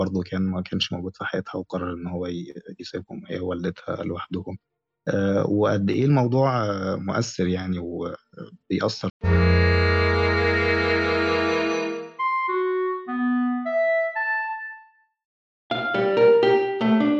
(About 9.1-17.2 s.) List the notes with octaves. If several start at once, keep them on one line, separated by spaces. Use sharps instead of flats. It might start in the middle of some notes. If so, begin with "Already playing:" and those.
F2 E3 G#3 A#3
C6
F#4
B3
E5
A5
F5
G3
A#4
G4
A3
D4